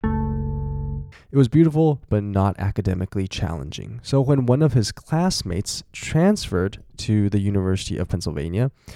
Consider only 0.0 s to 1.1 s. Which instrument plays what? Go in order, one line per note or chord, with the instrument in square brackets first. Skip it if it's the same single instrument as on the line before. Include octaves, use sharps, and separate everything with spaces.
[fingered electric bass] F#1 C#2 [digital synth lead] A3